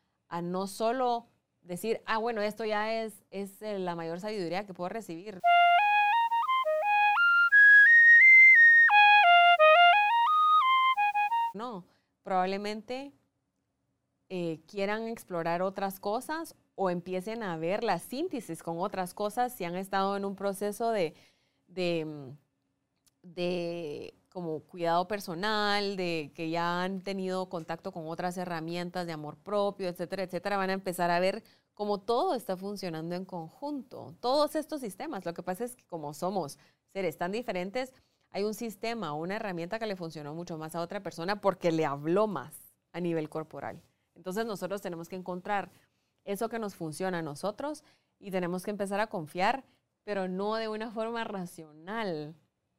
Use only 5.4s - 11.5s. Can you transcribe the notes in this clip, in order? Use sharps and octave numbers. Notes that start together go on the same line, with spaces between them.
F5
G#5
A#5
A#5
D#6
C6
D#5
G#5
F6
G#6
A#6
C7
A#6
G#5
F5
D#5
F5
G#5
A#5
D#6
C6
G#5
G#5
A#5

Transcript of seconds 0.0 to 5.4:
a no solo decir, ah, bueno, esto ya es, es la mayor sabiduría que puedo recibir.